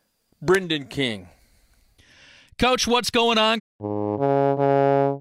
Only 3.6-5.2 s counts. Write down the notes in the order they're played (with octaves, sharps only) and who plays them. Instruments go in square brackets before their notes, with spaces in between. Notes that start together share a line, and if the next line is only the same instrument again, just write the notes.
[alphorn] G#2
C#3
C#3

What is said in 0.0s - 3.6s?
Brendan King. Coach, what's going on?